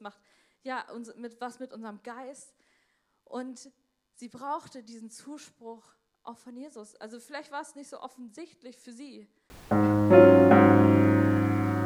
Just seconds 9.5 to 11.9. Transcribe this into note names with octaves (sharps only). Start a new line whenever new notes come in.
G#2
F#3 C#4 F4
G#2